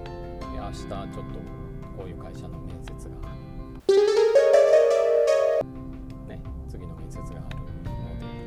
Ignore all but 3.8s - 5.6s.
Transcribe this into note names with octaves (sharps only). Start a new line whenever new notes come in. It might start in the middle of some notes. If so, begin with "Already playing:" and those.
G4
G#4
A4
G#4 A#4
C#5 D#5
D5 E5
D5
C#5 D#5
D5 E5
C#5 D#5